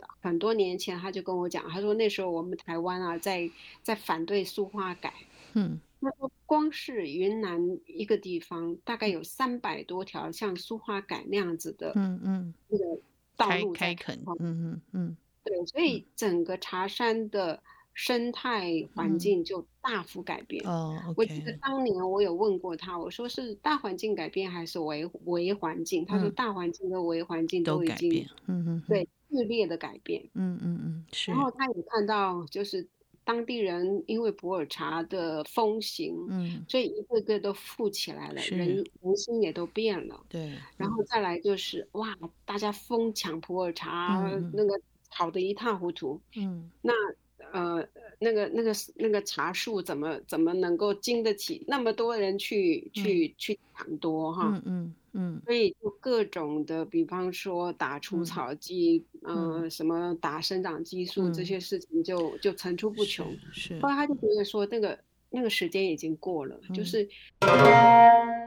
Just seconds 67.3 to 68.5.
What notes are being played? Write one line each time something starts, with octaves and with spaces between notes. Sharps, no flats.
G3
F3
C4
C#3
A#3